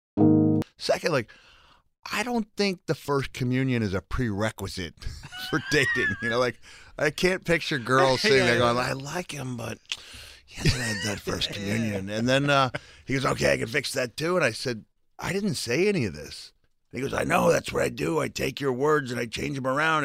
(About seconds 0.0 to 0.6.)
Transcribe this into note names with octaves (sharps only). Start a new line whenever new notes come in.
G#2 D#3 A#3 D#4